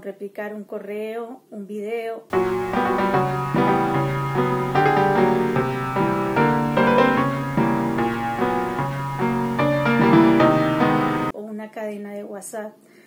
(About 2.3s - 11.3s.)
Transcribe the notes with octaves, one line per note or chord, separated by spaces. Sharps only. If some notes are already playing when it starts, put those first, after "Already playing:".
A#2 F#3 F#4
G3 B3 G4
F#4
G3 G4
C#3 F#3 F#4
E3 G3 B3
G3 G4
C#3
F#3 B3
D3 G4
G#4
G3 G4
F#3 A#3
C3
E3 G3
D3 A#3 A#4
G3 A#3 C5
B4
C4 C5
C#3 C#4 C#5
E3 G3 A#3
A#2
F#3 B3
C#3
F#3 A#3
C#3 D4 D5
A#3 A#4
E3 G3 A#3
E3 E4
C3 D#3 D#4
D#3 G#3 B3